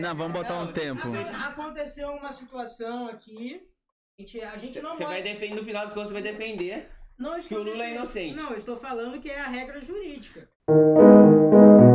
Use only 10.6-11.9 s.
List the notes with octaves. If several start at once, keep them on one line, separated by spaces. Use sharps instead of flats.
D#3
G#3 B3 D#4
D#3
G#3 B3 D#4
B2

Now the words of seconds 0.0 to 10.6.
Não, vamos botar um Não, tempo. Agora, aconteceu uma situação aqui. A gente, a gente não Você vai vai. defender, no final das contas, você vai defender. Não que o Lula é inocente. Não, eu estou falando que é a regra jurídica.